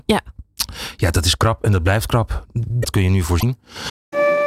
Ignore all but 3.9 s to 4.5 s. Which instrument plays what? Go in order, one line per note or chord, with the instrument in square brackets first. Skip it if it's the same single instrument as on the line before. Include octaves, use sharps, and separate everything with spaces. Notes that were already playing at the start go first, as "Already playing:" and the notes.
[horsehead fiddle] D5